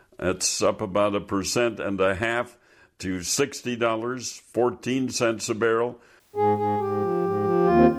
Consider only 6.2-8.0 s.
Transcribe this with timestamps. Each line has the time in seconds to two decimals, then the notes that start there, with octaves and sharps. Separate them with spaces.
6.36 G#2 G#4
6.57 G#2 G#4
6.79 G#2 G4
7.01 F3
7.22 G#2
7.43 F3
7.64 D#2 F4
7.77 C4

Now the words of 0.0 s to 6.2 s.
That's up about a percent and a half to $60.14 a barrel,